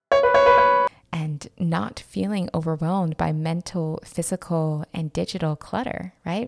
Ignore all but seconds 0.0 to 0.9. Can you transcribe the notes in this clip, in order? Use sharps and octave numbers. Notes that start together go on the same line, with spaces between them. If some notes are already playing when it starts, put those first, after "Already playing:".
C#5
B4
C#5
B4
C#5